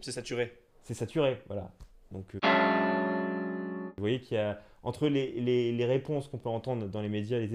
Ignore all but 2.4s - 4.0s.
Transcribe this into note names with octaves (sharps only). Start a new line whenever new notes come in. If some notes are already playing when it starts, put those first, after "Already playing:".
F#3 G#3 C#4 D4 G#4 E5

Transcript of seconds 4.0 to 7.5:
voyez qu'il y a entre les, les, les réponses qu'on peut entendre dans les médias, les